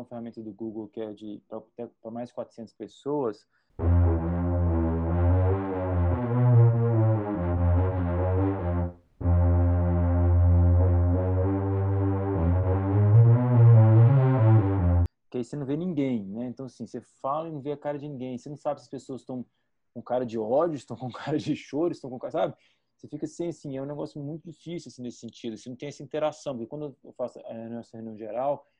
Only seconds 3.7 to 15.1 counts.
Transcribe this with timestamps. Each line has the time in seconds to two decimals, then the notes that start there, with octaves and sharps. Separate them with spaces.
3.79 E2
3.83 F2
4.05 E2
4.17 E2
4.25 F2
4.66 E2
5.08 F2
5.28 F#2
5.49 G2
5.70 F#2
5.91 F2
6.11 B2
6.23 A#2
6.31 B2
6.52 A#2
6.73 A#2
6.93 A2
7.15 G#2
7.34 F2
7.56 F2
7.77 F#2
7.90 F#2
7.97 F2
8.17 F#2
8.37 G2
8.58 F2
9.21 F2
10.79 F#2
10.86 F2
11.13 F#2
11.41 G2
12.35 E2
12.43 F2
12.51 F#2
12.62 F#2
12.71 G2
12.92 G#2
13.13 A#2
13.24 A#2
13.33 B2
13.54 A#2
13.74 A2
13.95 A#2
14.07 C#3
14.16 C3
14.37 A2
14.57 G2
14.77 F2